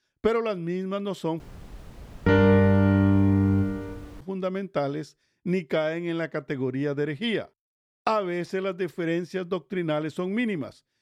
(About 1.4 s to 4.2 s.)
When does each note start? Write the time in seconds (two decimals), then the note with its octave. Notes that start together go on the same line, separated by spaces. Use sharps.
2.26 G2 D4 A#4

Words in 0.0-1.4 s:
pero las mismas no son